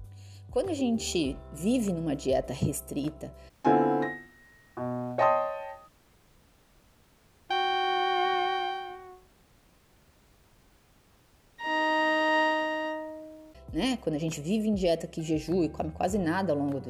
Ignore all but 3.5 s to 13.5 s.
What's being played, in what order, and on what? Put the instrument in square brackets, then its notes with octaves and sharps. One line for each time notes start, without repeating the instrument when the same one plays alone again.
[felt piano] D3 B3 C4 E4 F4 G#5
A#6
B2
C#5 D#5 G5 A5 C6 D#6
[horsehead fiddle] F#4 [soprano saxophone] G5
[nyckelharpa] D#4 A#5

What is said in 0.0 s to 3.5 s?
Quando a gente vive numa dieta restrita,